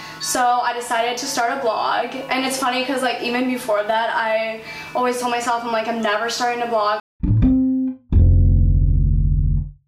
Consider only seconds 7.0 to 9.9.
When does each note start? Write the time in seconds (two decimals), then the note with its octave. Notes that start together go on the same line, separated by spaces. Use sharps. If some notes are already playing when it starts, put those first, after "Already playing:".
7.23 A2 D4
7.42 C4
8.12 F1 D2